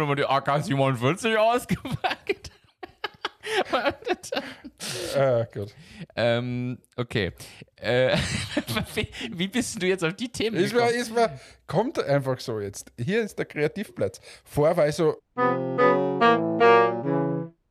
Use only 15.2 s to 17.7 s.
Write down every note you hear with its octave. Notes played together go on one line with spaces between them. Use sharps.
C3 F3 B3
C#3 F#3 B3
A2 E3 A#3
A#2 F#3 A#3
C#3 E3